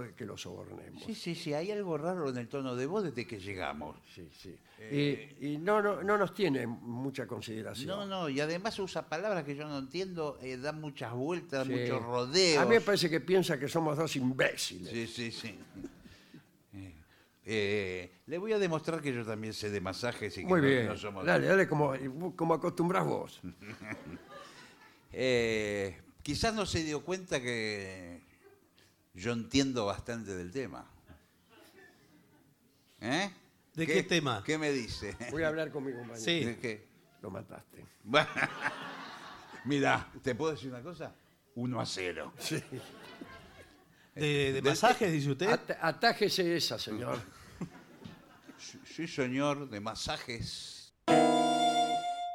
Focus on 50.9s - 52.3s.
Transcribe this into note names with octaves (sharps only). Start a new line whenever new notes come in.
D#3 B3 E4 F5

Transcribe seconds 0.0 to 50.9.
de que lo sobornemos. Sí, sí, sí, hay algo raro en el tono de voz desde que llegamos. Sí, sí. Eh, y y no, no, no nos tiene mucha consideración. No, no, y además usa palabras que yo no entiendo, eh, da muchas vueltas, Sí. muchos rodeos. A mí me parece que piensa que somos dos imbéciles. Sí, sí, sí. Eh, le voy a demostrar que yo también sé de masajes y que Muy no- bien. no somos... Dale, dale como, como acostumbras vos. Eh, quizás no se dio cuenta que yo entiendo bastante del tema. ¿Eh? ¿De qué tema? ¿Qué me dice? Voy a hablar con mi compañero. Sí. ¿De qué? Lo mataste. Mira, ¿te puedo decir una cosa? Uno a cero. ¿De, de de- masajes, dice usted? At- atájese esa, señor. Sí, señor, de masajes.